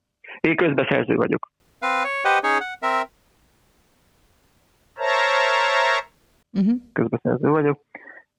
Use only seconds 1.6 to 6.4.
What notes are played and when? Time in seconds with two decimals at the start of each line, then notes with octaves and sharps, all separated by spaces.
1.82 C4 B4 F5
2.04 C#5
2.25 G4 B4 C5 D#5 F#5
2.43 C#4 D#4 G#4 C#5
2.61 F#5
2.82 C4 A#4 E5
4.98 A#4 C5 C#5 E5 A5 A#5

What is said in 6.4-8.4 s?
Uh-huh. Közbeszerző vagyok.